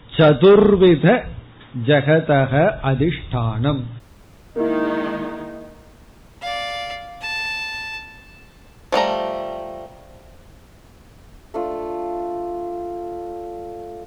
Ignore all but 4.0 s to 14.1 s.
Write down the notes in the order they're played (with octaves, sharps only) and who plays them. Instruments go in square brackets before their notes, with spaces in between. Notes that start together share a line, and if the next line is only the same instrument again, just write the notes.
[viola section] D#3 G#3 D#4 [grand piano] A#3 E4
[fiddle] D5 F5
A5
[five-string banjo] F3 G3 A3 A#5
[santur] A3 D4 F4